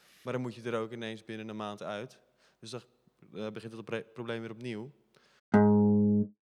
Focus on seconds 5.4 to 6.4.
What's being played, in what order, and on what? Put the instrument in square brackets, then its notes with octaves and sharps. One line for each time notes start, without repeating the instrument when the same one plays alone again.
[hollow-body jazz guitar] G#2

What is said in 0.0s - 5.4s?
Maar dan moet je er ook ineens binnen een maand uit. Dus dan eh, begint het probleem weer opnieuw.